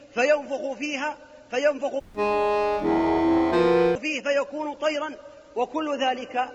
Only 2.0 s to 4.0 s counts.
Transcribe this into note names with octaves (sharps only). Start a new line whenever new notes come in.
G#3 D4
E2 D#3 F#3 G#4
C4 C#4 E4
F3 F#4 A#4 B4